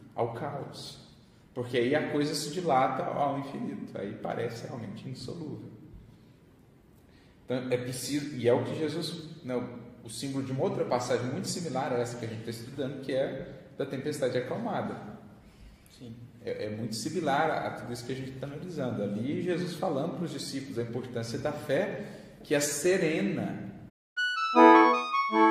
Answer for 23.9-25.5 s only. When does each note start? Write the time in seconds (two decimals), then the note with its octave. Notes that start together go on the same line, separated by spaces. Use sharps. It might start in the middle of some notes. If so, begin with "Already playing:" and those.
24.17 F#6
24.36 E6
24.55 B3 E4 A4 D#6
24.74 C#6
24.93 D#6
25.13 C#6
25.31 A3 E4 A4 C#6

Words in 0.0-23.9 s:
ao caos. Porque aí a coisa se dilata ao infinito, aí parece realmente insolúvel. Então é preciso, e é o que Jesus, não, o símbolo de uma outra passagem muito similar a essa que a gente está estudando, que é da tempestade acalmada. Sim. É, é muito similar a, tudo isso que a gente está analisando. Ali Jesus falando para os discípulos a importância da fé que é serena